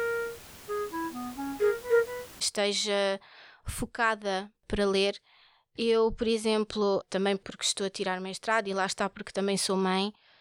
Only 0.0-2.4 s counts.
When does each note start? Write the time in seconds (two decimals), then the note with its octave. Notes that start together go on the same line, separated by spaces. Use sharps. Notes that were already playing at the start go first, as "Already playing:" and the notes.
Already playing: A#4
0.69 G#4
0.91 E4
1.14 B3
1.37 C#4
1.60 G#4 A#4
1.83 B4
1.90 A#4
2.05 B4